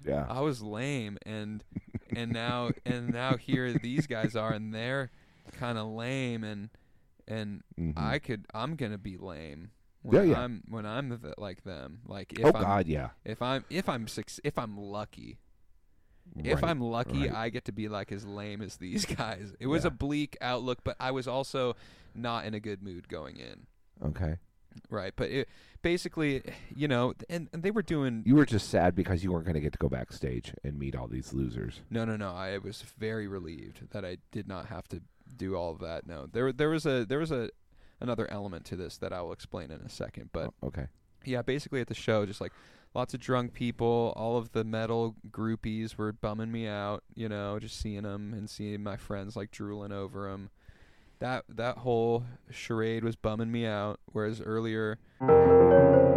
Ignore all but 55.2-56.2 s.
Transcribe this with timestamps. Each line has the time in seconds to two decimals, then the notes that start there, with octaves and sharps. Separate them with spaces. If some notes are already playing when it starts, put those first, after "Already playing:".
Already playing: C3
55.28 F2 A#4
55.45 F2
55.50 A#4
55.60 F3
55.71 C#5
55.77 C#3
55.93 C5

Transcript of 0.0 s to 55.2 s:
Yeah. I was lame and and now and now here these guys are and they're kind of lame and and Mhm. I could I'm going to be lame when Yeah, yeah. I'm when I'm th- like them. Like if oh I'm God, yeah. if I'm if I'm suc if I'm lucky. If Right, I'm lucky, right. I get to be like as lame as these guys. It was Yeah. a bleak outlook, but I was also not in a good mood going in. Okay. Right, but it, basically, you know, and, and they were doing You were just sad because you weren't going to get to go backstage and meet all these losers. No, no, no. I was very relieved that I did not have to do all of that. No, there, there was a, there was a, another element to this that I will explain in a second. But Oh, okay. yeah, basically at the show, just like lots of drunk people. All of the metal groupies were bumming me out. You know, just seeing them and seeing my friends like drooling over them. That that whole charade was bumming me out. Whereas earlier